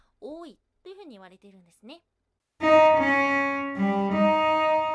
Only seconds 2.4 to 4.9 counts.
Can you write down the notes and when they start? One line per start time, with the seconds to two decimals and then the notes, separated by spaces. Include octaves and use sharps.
2.62 D#4
2.97 C#4
3.76 G3
4.14 D#4